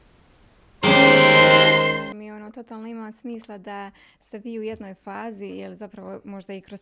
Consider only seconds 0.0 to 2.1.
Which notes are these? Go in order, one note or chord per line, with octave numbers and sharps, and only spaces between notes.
D#3 G#3 C#4 G4 A#4 C5 C6